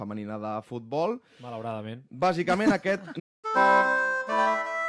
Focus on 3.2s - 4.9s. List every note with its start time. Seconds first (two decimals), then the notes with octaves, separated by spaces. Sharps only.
3.44 A4
3.55 G3 C4 E4 C5
4.28 A3 E4 D5
4.38 G5
4.46 E5
4.65 E5